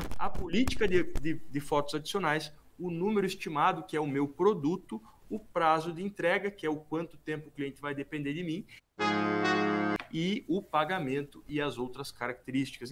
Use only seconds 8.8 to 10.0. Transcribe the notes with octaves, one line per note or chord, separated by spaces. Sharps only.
G#2 F3 G#3 G#4
F#4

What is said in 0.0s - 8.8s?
a política de, de, de fotos adicionais, o número estimado, que é o meu produto, o prazo de entrega, que é o quanto tempo o cliente vai depender de mim,